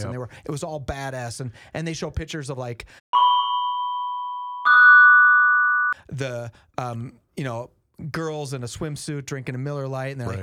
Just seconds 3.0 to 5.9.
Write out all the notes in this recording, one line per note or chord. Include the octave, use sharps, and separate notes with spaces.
B5 C#6 G7
D6 D#6 F#6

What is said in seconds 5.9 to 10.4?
the um, you know. Girls in a swimsuit drinking a Miller Lite, and they're Right.